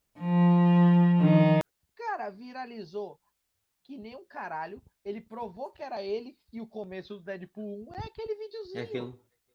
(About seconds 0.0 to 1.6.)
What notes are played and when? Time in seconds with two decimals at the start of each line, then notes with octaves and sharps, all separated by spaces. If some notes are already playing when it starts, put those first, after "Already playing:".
0.19 F3
1.20 D#3